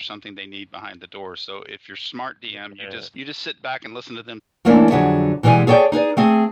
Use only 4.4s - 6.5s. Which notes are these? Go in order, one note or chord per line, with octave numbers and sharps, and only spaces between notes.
E3 A3 A#3 C#4 D4 E4
F2 D3 F#3 G#4 C#5 E5
B2 E3 G3 G#3 E4 G#5
G#4 A4 C#5 D5 G5
D#4 G#4 B4 D5
A3 C4 G#4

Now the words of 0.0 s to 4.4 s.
something they need behind the door. So if you're smart DM, you just you just sit back and listen to them